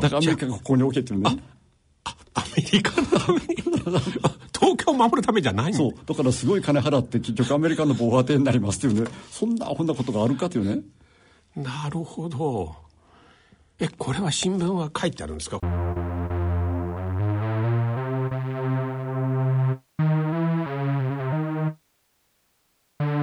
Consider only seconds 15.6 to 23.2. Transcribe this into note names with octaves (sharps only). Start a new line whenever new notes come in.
F2
F2
F2
F#2
G#2
A2
A#2
C3
C3
D#3
E3
C#3
C3
C#3
C3
D#3
D3